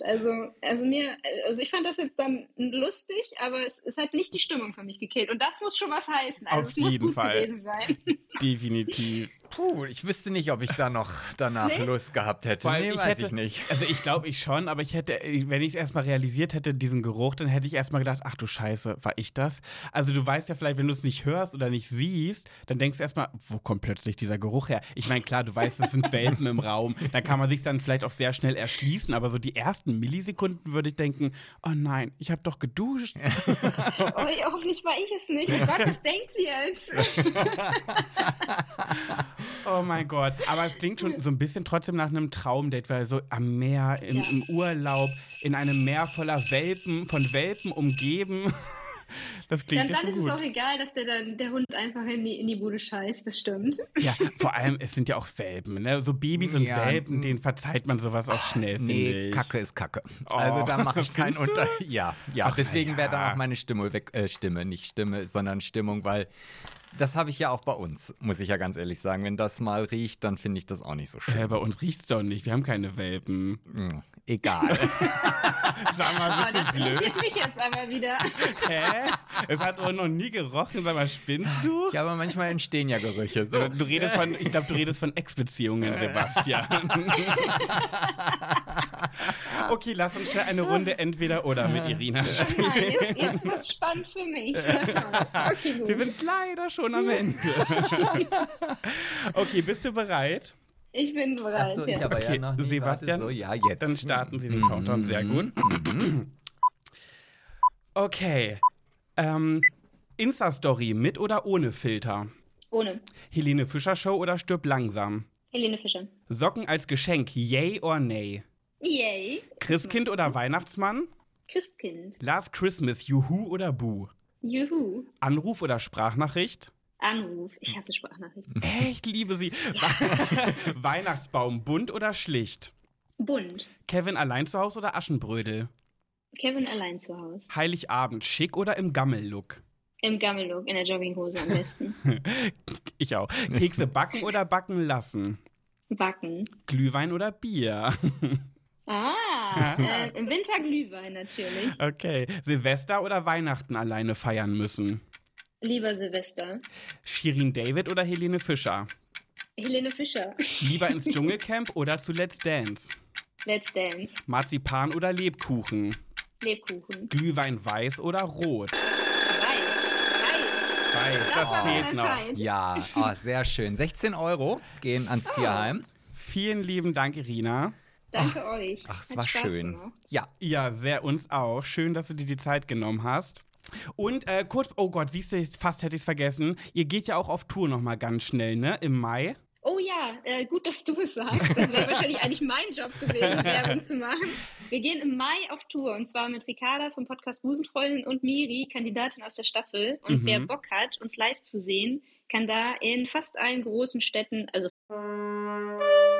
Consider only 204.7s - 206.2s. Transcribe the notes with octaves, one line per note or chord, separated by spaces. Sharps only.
G#3
D5